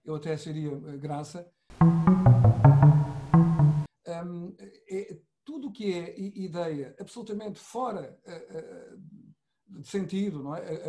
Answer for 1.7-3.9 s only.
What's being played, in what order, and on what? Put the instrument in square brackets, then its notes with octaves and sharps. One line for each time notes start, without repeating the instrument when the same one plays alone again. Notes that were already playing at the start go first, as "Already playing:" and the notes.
[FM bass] E3
F#3
B2
A2
C#3
D3
E3
D3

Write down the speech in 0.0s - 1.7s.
Eu até acharia graça.